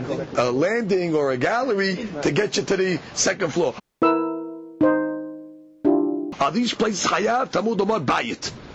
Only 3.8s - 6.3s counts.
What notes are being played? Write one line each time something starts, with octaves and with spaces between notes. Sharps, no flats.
E4 A#4 B4 E6
D#4 C5
D4 E4 F4 G4